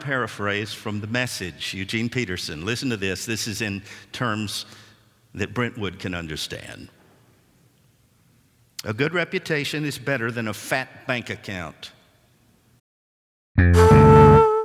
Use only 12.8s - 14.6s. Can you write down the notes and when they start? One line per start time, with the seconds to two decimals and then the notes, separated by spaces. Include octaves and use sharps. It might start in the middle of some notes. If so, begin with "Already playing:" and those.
13.58 F2
13.75 A4
13.91 D2 G2 C3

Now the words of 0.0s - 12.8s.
paraphrase from the message, Eugene Peterson. Listen to this. This is in terms that Brentwood can understand. A good reputation is better than a fat bank account.